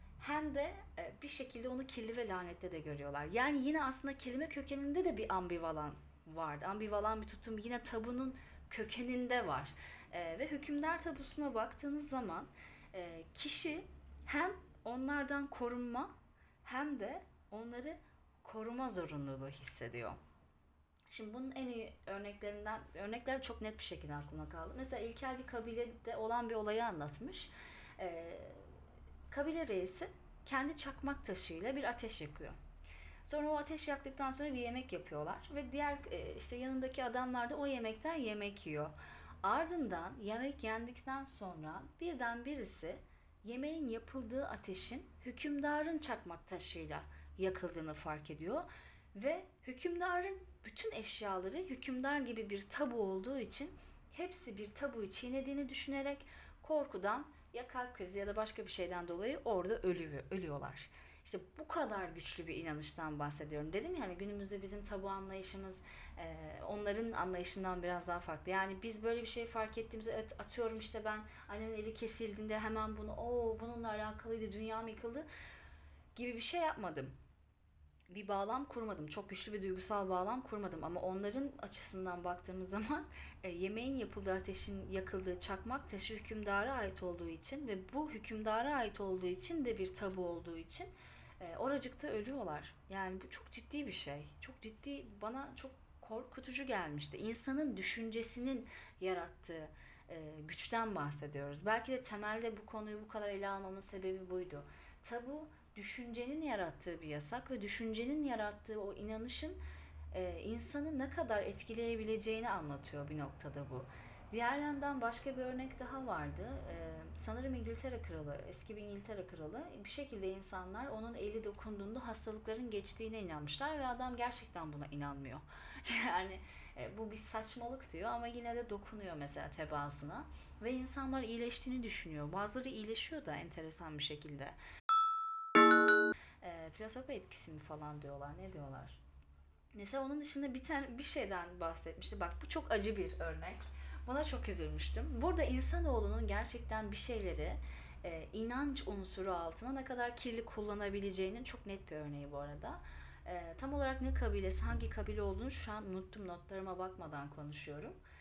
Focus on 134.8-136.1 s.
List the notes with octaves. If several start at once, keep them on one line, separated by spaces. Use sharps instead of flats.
E6
A#3 E4 G#4 E6
F#6
F#6